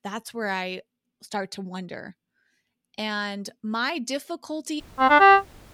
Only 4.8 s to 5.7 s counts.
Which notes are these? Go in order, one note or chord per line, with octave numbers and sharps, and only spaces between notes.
C4
D4
G4